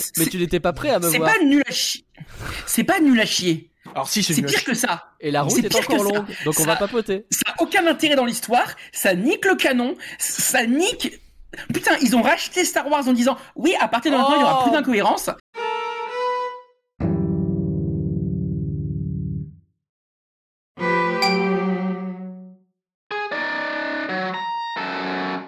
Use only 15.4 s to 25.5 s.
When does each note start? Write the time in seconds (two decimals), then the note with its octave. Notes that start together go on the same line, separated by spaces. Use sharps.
15.55 A4 A#4
16.09 B4
17.00 D1 F#2 E3 G3
20.77 F3 A3 G4 B4
21.22 F#3 G5 D7
23.11 G#4
23.32 D#4 D5
24.09 F#3
24.34 A#5
24.77 F#2 A4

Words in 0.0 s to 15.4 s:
mais C'est- tu n'étais pas prêt à me C'est voir. pas nul à chier. C'est pas nul à chier. Alors si, c'est C'est pire que ça. Et la route C'est est encore longue, donc on va papoter. Ça a aucun intérêt dans l'histoire. Ça nique le canon. Ça nique. Putain, ils ont racheté Star Wars en disant oui, à partir de maintenant, il y aura Oh. plus d'incohérences.